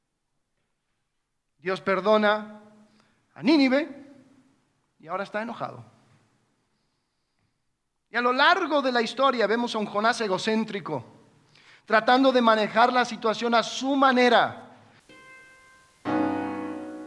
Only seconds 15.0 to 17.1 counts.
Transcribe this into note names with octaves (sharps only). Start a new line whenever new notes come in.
C5
G2 B3 C#4 D#4 F#4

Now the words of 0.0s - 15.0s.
Dios perdona a Nínive y ahora está enojado. Y a lo largo de la historia vemos a un Jonás egocéntrico tratando de manejar la situación a su manera.